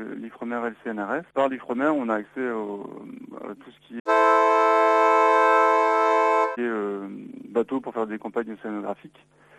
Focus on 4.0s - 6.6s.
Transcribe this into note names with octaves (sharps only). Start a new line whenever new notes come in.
E4 A4 C5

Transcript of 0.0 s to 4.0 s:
l'IFREMER et le CNRS. Par l'IFREMER, on a accès à tout ce qui